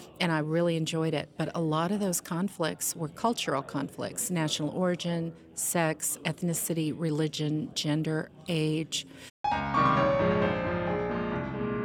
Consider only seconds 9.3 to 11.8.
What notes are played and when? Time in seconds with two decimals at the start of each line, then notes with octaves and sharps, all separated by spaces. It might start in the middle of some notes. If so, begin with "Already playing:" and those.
9.44 G#5
9.51 C#2 A#5
9.74 C3 D#3 G3 C#6
9.85 C6
9.97 A#1 C#5
10.19 G#2 F3 G#3
10.31 C#5
10.42 A#1 C5
10.64 G#2 F3
10.87 A#1 G#4
11.09 A#2 F3 G#3
11.32 C2
11.54 A#2 G#3